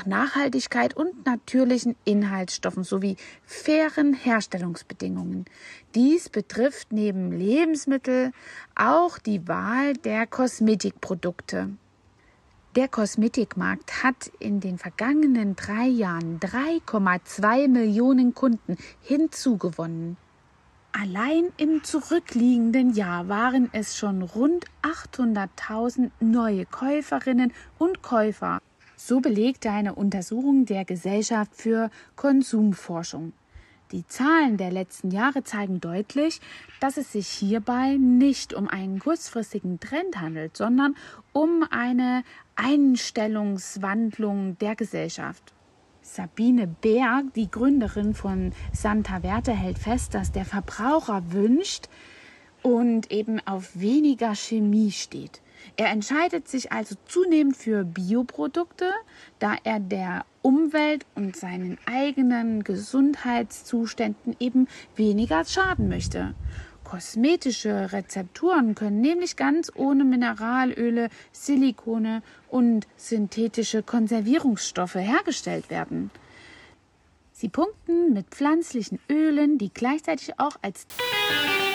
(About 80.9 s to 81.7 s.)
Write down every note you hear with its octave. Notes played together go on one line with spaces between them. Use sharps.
B4
G#4
D4
G4
G4